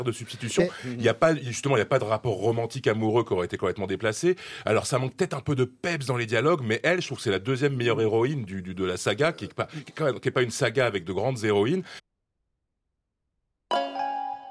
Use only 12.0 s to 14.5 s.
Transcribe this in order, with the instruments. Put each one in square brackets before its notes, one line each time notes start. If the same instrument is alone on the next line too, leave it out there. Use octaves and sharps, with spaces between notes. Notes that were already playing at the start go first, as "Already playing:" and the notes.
[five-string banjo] C#4 F5 B5
[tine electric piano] G5 G#5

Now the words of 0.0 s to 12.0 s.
de substitution. Il n'y a pas justement il n'y a pas de rapport romantique amoureux qui aurait été complètement déplacé. Alors ça manque peut-être un peu de peps dans les dialogues, mais elle, je trouve que c'est la deuxième meilleure héroïne du, du de la saga, qui est pas qui est pas une saga avec de grandes héroïnes.